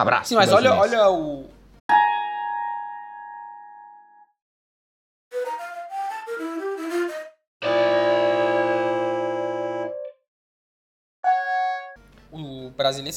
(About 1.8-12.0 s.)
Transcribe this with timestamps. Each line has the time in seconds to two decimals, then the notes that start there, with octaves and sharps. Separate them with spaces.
1.89 G#5 A#5
5.32 B4
5.46 A#5
5.58 F5
5.73 F5
5.89 G5
6.10 A5
6.27 A#4
6.38 E4
6.59 G4
6.77 E4
6.90 F4
7.08 D#5
7.63 A#2 E4 C5 D5
11.24 C#5 F#5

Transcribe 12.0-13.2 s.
o brasileiro